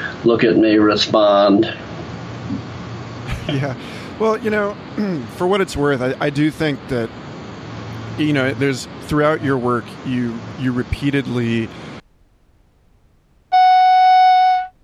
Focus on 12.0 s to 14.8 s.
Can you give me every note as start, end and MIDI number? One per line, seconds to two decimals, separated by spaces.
13.53 14.62 78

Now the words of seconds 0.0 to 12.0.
look at me, respond. Yeah. Well, you know, for what it's worth, I, I do think that, you know, there's throughout your work, you you repeatedly